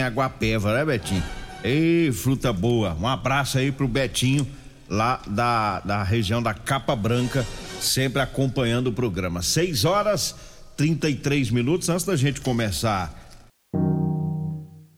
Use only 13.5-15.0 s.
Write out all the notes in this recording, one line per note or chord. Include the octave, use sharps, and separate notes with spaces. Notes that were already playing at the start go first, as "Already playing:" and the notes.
F#2 D#3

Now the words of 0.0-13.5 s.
a guapeva, né, Betinho? Ei, fruta boa. Um abraço aí pro Betinho, lá da, da região da Capa Branca, sempre acompanhando o programa. 6 horas 33 minutos. Antes da gente começar